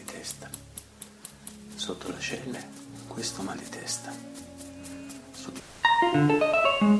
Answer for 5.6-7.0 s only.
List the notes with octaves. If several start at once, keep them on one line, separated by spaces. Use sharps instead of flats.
A#5
F4
D3
A4
D#5
E5
C#5
G#3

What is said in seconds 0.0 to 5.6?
testa. Sotto le ascelle, questo mal di testa. Sotto